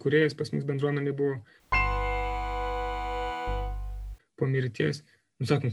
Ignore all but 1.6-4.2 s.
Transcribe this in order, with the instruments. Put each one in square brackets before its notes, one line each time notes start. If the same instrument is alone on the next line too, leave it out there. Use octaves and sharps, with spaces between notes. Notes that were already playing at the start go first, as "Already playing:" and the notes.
[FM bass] G1 [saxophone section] E3 B3 F#5 [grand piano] C6 C7 E7
[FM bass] G1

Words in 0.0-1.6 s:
kuriejas pas mus bendruomenė buvo